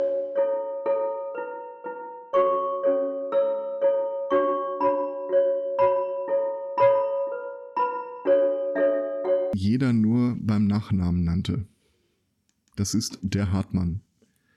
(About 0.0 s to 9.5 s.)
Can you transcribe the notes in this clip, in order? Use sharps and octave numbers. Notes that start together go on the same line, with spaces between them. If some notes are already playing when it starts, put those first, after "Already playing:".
Already playing: D4 F#4 C#5
E4 A4 C#5
E4 A4 C#5
E4 B4
E4 B4
C#4 F#4 A4 C#5 C#6
C#4 F#4 A4 C#5
E4 A4 C#5 E6
E4 A4 C#5
D4 F#4 C#5 C#6
D4 F#4 C#5 B5
F#4 C#5
F#4 C#5 B5
E4 A4 C#5
E4 A4 C#5 B5
E4 B4
E4 B4 B5
D4 F#4 A4 C#5
D4 F#4 A4 C#5 E5
F#4 A4 C#5 F#5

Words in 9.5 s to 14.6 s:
jeder nur beim Nachnamen nannte. Das ist der Hartmann.